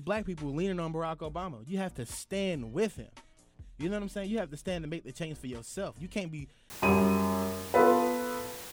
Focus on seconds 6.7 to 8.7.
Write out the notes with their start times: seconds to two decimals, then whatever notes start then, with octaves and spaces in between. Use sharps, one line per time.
6.82 F#2 G3 D#7
7.74 B3 F4 A4 B4